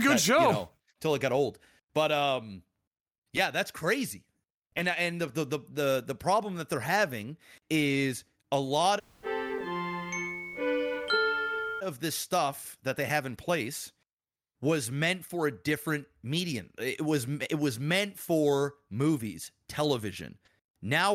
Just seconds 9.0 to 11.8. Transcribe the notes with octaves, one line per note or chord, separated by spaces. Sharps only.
C4 G4 A4
F3 A5 C6
C#7
D4 B4
A4 F6 G7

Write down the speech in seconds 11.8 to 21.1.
of this stuff that they have in place was meant for a different medium. It was it was meant for movies, television. Now